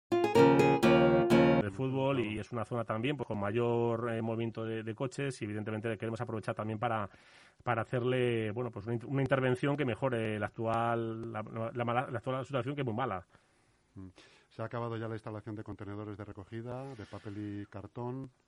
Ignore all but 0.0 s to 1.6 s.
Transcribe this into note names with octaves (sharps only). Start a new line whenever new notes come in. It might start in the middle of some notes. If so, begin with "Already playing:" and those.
F4
G#4
D#2 C#3 F3 A#4
G#4
D#2 C#3 F3 F4
D#2 C#3 F3